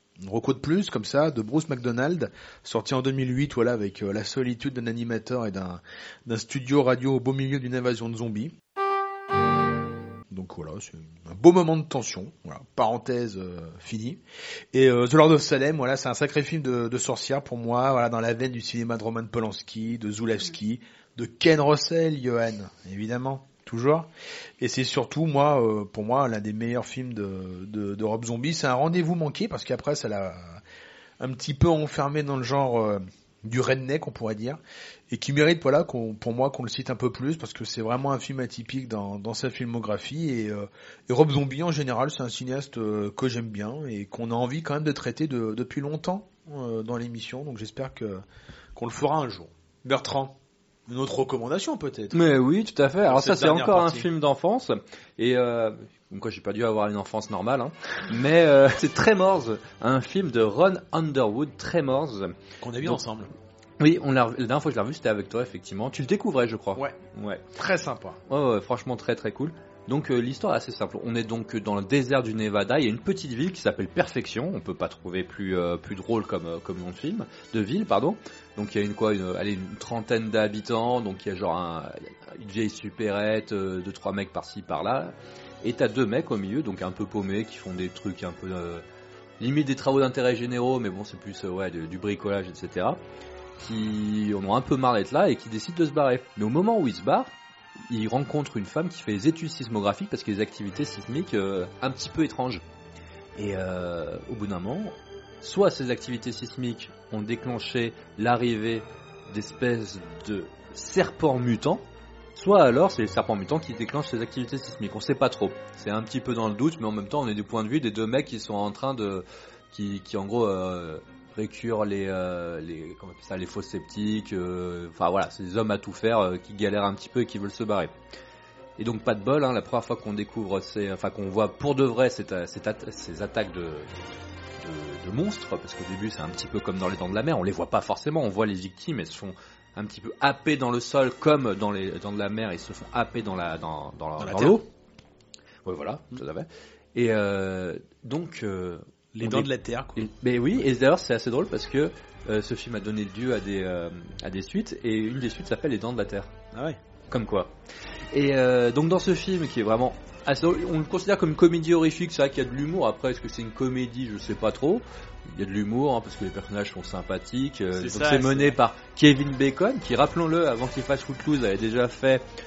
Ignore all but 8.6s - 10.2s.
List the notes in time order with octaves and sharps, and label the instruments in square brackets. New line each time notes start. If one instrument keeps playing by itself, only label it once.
[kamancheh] G4
[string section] G2 D3 F3 A#3 [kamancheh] G4